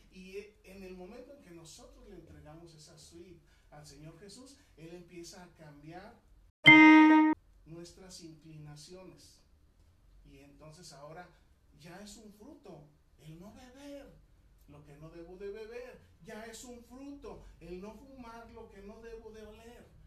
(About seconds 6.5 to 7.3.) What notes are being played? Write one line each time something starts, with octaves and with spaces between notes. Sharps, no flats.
D#4 C7 G7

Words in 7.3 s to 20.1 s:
nuestras inclinaciones. Y entonces ahora ya es un fruto el no beber lo que no debo de beber. Ya es un fruto el no fumar lo que no debo de oler.